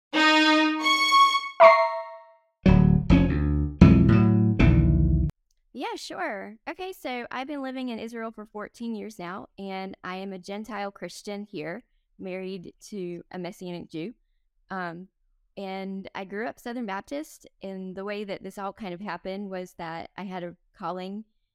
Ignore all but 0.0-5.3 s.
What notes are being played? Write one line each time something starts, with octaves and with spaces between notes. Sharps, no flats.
D#4
C#6
E5 A#5 C#6 C7
D1 F#3
F1 F3 C#4
D2
B1 F2 E3 G#3
A2 F#3
A#1 D#2 D3 E3